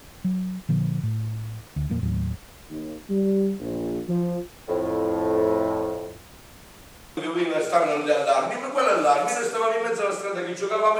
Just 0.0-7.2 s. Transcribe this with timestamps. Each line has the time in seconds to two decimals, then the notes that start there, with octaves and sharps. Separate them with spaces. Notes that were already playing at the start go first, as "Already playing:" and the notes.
0.24 F#3
0.69 A#2 D3 F3
1.03 A2
1.76 D2
1.89 D#1 F2 A#2 A#3
2.03 D#2 A2 F#3
2.70 D#2
3.10 G3
3.60 A#1
4.08 F3
4.67 F2 A2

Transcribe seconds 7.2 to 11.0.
pioveva stavano le allarmi, ma quelle allarmi noi stavamo in mezzo alla strada che giocavamo